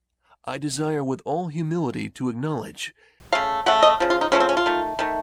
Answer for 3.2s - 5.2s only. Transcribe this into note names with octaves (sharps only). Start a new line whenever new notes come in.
C#3 A3 F5
C#3 A3 F#5
D#5
C#3 F3
F4
D#4
C#3 F3 A3 C#4
C4
C#4
F4
D#3 A3
D#3 A3